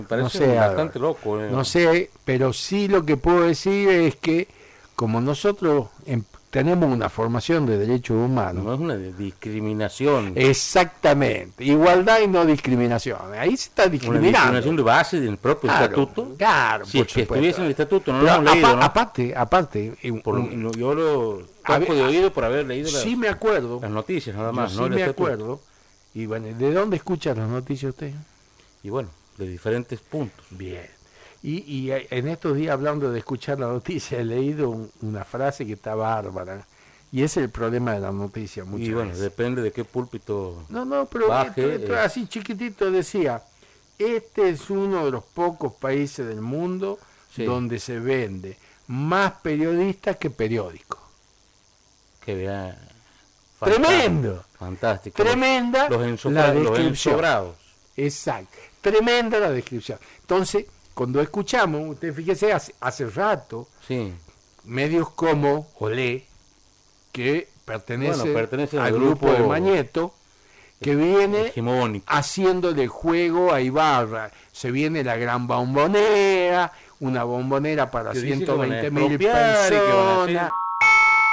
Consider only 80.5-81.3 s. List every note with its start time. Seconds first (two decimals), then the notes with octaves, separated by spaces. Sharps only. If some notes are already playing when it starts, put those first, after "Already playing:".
Already playing: A#5 C#6 E6
80.81 A5 E6 C#7